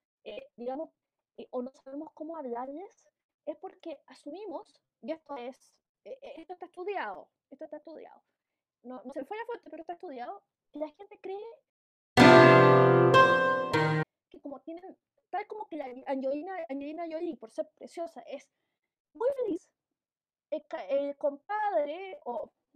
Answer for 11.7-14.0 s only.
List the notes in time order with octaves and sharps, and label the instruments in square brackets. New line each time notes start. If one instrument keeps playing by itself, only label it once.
[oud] C3 F3 [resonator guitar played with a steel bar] B3 D4
[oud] C5
D#3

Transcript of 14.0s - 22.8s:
que como tienen, tal como que la Angelina, Angelina Jolie, por ser preciosa, es muy feliz, el, el compadre o,